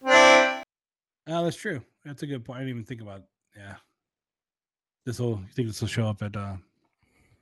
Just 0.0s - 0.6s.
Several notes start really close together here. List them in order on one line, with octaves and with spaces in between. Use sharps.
C4 D4 E4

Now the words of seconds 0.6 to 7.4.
Oh, that's true. That's a good point. I didn't even think about. Yeah, this will. You think this will show up at uh